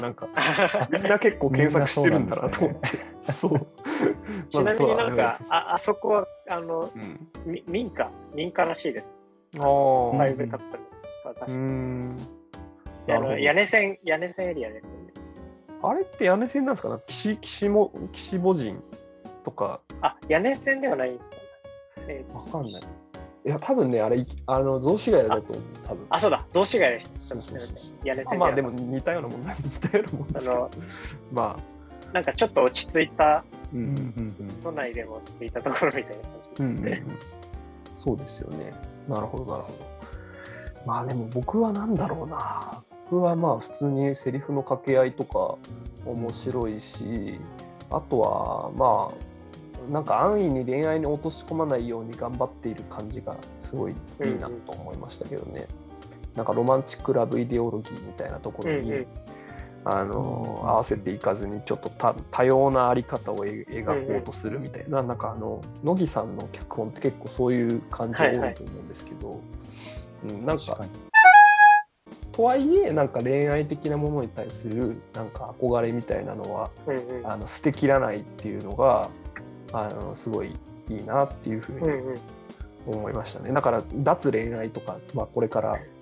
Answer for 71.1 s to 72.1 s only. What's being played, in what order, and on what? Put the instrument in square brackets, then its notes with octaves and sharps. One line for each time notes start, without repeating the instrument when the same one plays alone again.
[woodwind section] A5
F#5
G#5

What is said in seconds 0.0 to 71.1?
なんか、みんな結構検索してるんだなと思って。そう。す。ちなみになんかまあああそこは、あの、うん。み民家、民家らしいです。あフーァイブタップ確かにん。あの屋根線、屋根線エリアですよね。あれって屋根線なんですか？ね岸岸も岸母人とかあ、屋根線ではないんですか、えーわかんない。いや、多分ね、あれ、いあの雑司ヶ谷だと思う、多分。あ、そうだ、雑司ヶ谷でした。そうそうそうそう屋根線まあまあ、でもあ似たようなもんだ、似たようなもんですけどあの。まあ、なんかちょっと落ち着いた、うんうんうん都内でも落ち着いたところみたいな感じうんうんでうんそうですよね。なるほど、なるほど。まあでも僕はなんだろうな。僕はまあ普通にセリフの掛け合いとか面白いし、あとはまあ、なんか安易に恋愛に落とし込まないように頑張っている感じがすごいいいなと思いましたけどね。なんかロマンチックラブイデオロギーみたいなところに、うんうん。あの合わせていかずにちょっと多多様なあり方をえ描こうとするみたいな、なんかあの乃木さんの脚本って結構そういう感じが多いと思うんですけど、うん、なんか